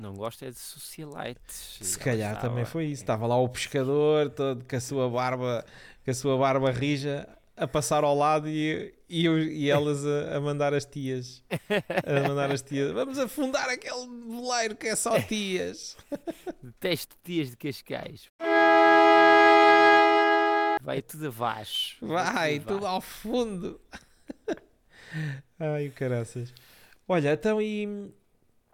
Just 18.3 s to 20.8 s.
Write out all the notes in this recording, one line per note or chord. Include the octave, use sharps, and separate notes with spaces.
E4 G#4